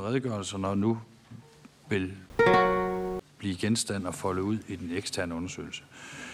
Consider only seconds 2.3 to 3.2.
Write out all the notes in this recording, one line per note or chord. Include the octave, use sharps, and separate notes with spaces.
A#4
F#3
F#4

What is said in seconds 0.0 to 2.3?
med redegørelsen, og nu vil